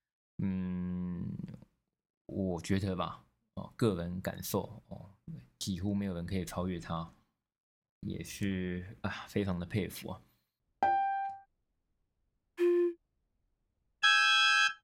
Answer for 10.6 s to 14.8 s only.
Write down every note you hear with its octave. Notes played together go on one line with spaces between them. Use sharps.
G5
F4
G#5 E6 G6 G#6